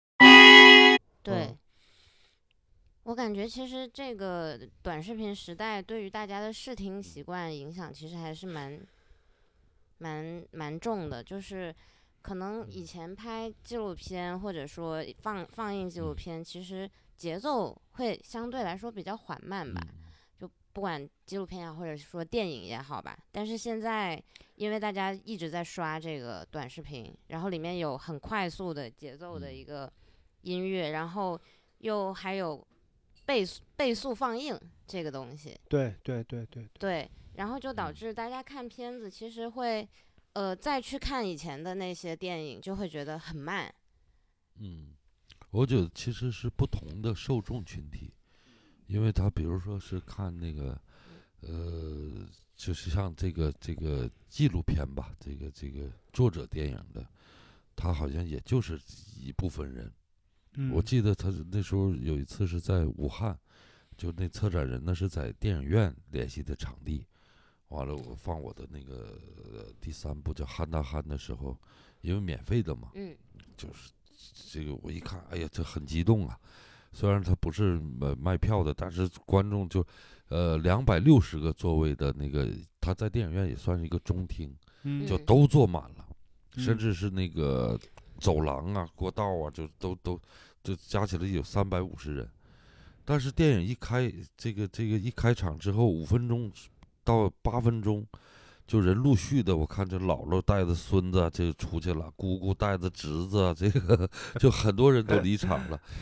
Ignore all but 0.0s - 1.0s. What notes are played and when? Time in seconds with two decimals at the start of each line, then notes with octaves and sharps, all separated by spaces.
0.21 C4 F#4 G#4 B5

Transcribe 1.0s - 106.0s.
对嗯，我感觉其实这个短视频时代对于大家的视听习惯影响其实还是蛮蛮蛮重的，就是可能以前拍纪录片或者说放放映纪录片，其实节奏会相对来说比较缓慢吧。不管纪录片啊，或者说电影也好吧。但是现在，因为大家一直在刷这个短视频，然后里面有很快速的节奏的嗯一个音乐，然后又还有倍速倍速放映这个东西，对对对对，对，然后就导嗯致大家看片子其实会，呃，再去看以前的那些电影，就会觉得很慢。嗯，我觉得其实是不同的受众群体，因为他比如说是看那个，呃，就是像这个这个纪录片吧，这个这个作者电影的，他好像也就是一部分人。嗯我记得他那时候有一次是在武汉，就那策展人呢是在电影院联系的场地，完了我放我的那个、呃第三部叫《憨大憨》的时候，因为免费的嘛，嗯就是这个我一看，哎呀，这很激动啊！虽然他不是呃卖票的，但是观众就，呃，两百六十个座位的那个，他在电影院也算是一个中厅，嗯就嗯都坐满了，甚嗯至是那个走廊啊、过道啊，就都都就加起来有三百五十人。但是电影一开，这个这个一开场之后，五分钟到八分钟，就人陆续的，我看这姥姥带着孙子啊这个出去了，姑姑带着侄子，这个就很多人都离场了，